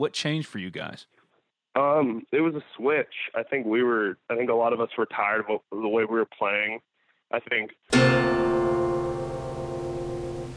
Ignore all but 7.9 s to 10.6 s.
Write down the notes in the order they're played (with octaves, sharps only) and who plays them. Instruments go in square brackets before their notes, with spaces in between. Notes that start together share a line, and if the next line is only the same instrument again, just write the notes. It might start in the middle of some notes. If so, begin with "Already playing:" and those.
[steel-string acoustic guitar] D2 A2 C3 A#3 F4 A5